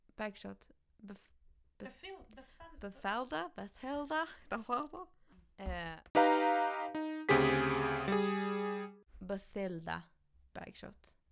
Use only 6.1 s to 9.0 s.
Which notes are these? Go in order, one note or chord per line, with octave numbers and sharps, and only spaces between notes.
D#4 G4 B4 F5 A#5
D#4
D2 C#3 C4 G4 G#4 B6
G3 G#4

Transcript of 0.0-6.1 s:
Bagshot. Bef- Befil... Bethelda, Bethelda. Eh,